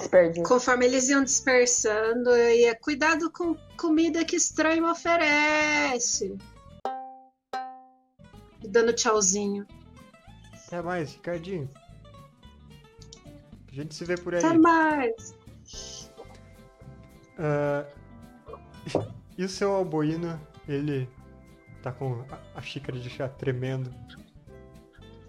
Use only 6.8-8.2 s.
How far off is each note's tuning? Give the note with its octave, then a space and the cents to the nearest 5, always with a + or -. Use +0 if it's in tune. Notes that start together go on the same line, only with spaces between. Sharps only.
C4 +0
C4 -20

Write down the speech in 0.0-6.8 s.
Conforme eles iam dispersando, eu ia cuidado com comida que estranho oferece.